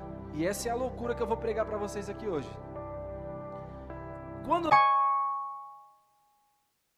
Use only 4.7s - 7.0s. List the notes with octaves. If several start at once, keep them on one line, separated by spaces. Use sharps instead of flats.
D#5 G#5 C#6